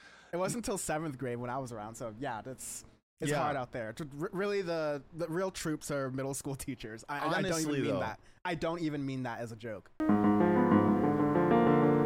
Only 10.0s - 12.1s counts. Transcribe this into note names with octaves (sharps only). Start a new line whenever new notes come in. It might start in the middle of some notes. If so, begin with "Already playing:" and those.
Already playing: D#4
G#2
G#2
F3
B3
G#2
G#2
D3
D3
F3
A#3
D3
D3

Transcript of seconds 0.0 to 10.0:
It wasn't until seventh grade when I was around. So, yeah, that's. It's Yeah. hard out there. R- Really, the, the real troops are middle school teachers. I, I don't Honestly, even mean though. that. I don't even mean that as a joke.